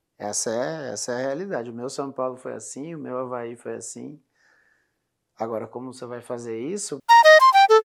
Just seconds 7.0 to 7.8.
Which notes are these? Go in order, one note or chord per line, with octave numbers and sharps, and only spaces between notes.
A#5
D#5
C6
G5
A4